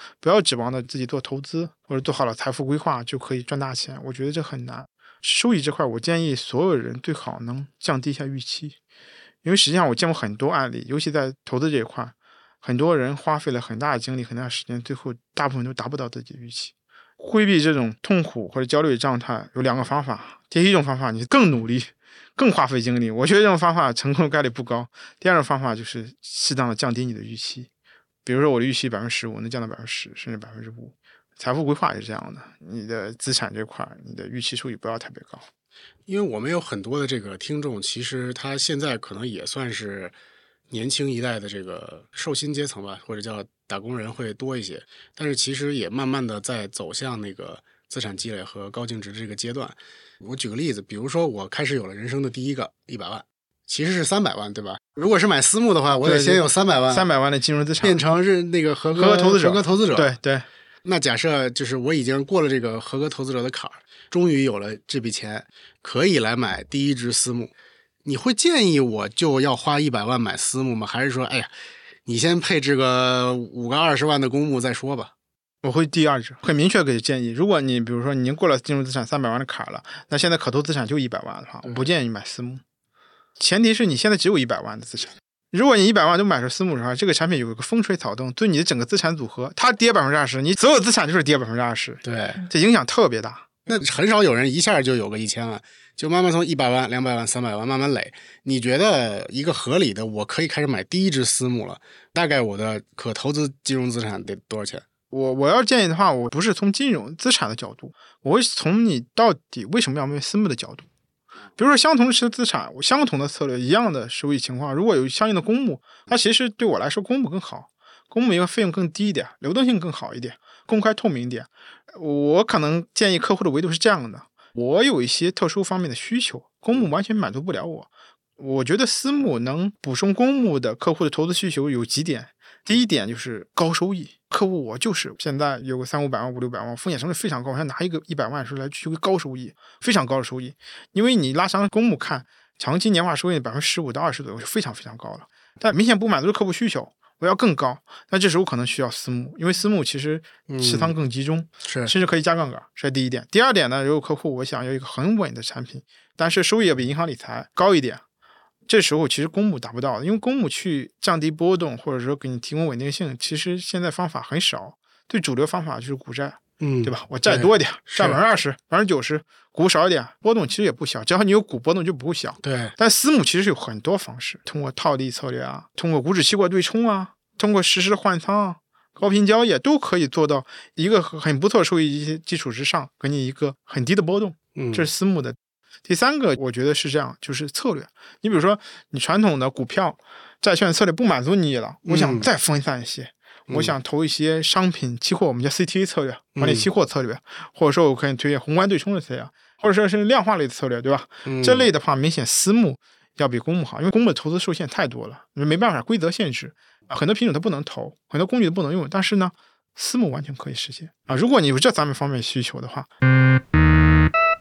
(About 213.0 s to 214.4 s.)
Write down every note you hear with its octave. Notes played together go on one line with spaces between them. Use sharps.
C3
D#2
E5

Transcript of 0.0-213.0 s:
不要指望着自己做投资或者做好了财富规划就可以赚大钱，我觉得这很难。收益这块，我建议所有人最好能降低一下预期，因为实际上我见过很多案例，尤其在投资这一块。很多人花费了很大的精力、很大的时间，最后大部分都达不到自己的预期。规避这种痛苦或者焦虑的状态有两个方法：第一种方法，你更努力、更花费精力，我觉得这种方法成功概率不高；第二种方法就是适当的降低你的预期，比如说我的预期百分之十五，能降到百分之十，甚至百分之五。财富规划也是这样的，你的资产这块，你的预期收益不要特别高。因为我们有很多的这个听众，其实他现在可能也算是。年轻一代的这个受薪阶层吧，或者叫打工人会多一些，但是其实也慢慢的在走向那个资产积累和高净值这个阶段。我举个例子，比如说我开始有了人生的第一个一百万，其实是三百万，对吧？如果是买私募的话，我得先有三百万，三百万的金融资产变成是那个合格投资者，合格投资者。对对。那假设就是我已经过了这个合格投资者的坎儿，终于有了这笔钱，可以来买第一只私募。你会建议我就要花一百万买私募吗？还是说，哎呀，你先配置个五个二十万的公募再说吧？我会第二者，很明确给建议。如果你比如说你已经过了金融资产三百万的坎了，那现在可投资产就一百万的话，我不建议你买私募。前提是你现在只有一百万的资产，如果你一百万都买成私募的话，这个产品有一个风吹草动，对你的整个资产组合，它跌百分之二十，你所有资产就是跌百分之二十，对，这影响特别大。那很少有人一下就有个一千万，就慢慢从一百万、两百万、三百万慢慢累。你觉得一个合理的，我可以开始买第一只私募了？大概我的可投资金融资产得多少钱？我我要建议的话，我不是从金融资产的角度，我会从你到底为什么要买私募的角度。比如说，相同的资产，我相同的策略，一样的收益情况，如果有相应的公募，那其实对我来说，公募更好，公募因为费用更低一点，流动性更好一点，公开透明一点。我可能建议客户的维度是这样的：我有一些特殊方面的需求，公募完全满足不了我。我觉得私募能补充公募的客户的投资需求有几点。第一点就是高收益，客户我就是现在有个三五百万、五六百万，风险成本非常高，我想拿一个一百万出来求个高收益，非常高的收益。因为你拉长公募看，长期年化收益百分之十五到二十左右是非常非常高了，但明显不满足客户需求，我要更高。那这时候可能需要私募，因为私募其实持仓更集中，是甚至可以加杠杆，这是第一点。第二点呢，如果客户我想要一个很稳的产品，但是收益要比银行理财高一点。这时候其实公募达不到，因为公募去降低波动，或者说给你提供稳定性，其实现在方法很少。最主流方法就是股债，嗯，对吧？我债多一点，占百分之二十、百分之九十，股少一点，波动其实也不小。只要你有股，波动就不会小。对。但私募其实有很多方式，通过套利策略啊，通过股指期货对冲啊，通过实时换仓啊、高频交易，都可以做到一个很不错收益基基础之上，给你一个很低的波动。嗯，这是私募的。第三个，我觉得是这样，就是策略。你比如说，你传统的股票、债券策略不满足你了，我想再分散一些，我想投一些商品期货，我们叫 CTA 策略，管理期货策略，或者说我可以推荐宏观对冲的策略，或者说是量化类的策略，对吧？这类的话，明显私募要比公募好，因为公募的投资受限太多了，没办法，规则限制，很多品种它不能投，很多工具都不能用。但是呢，私募完全可以实现啊！如果你有这三方面需求的话，